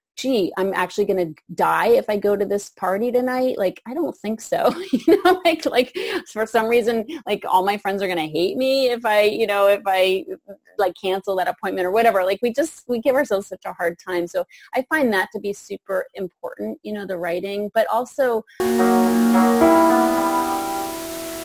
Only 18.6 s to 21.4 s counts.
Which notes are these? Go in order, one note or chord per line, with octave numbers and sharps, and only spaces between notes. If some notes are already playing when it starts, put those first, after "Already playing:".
Already playing: A#2 F#4
F#3 A#3 D#4
A#2
F#3 A#3 D#4
G3 E4
B3 D4
G3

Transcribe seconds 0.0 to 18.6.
gee, I'm actually going to die if I go to this party tonight. Like, I don't think so. you know, like, like for some reason, like all my friends are going to hate me if I, you know, if I like cancel that appointment or whatever. Like we just, we give ourselves such a hard time. So I find that to be super important, you know, the writing, but also,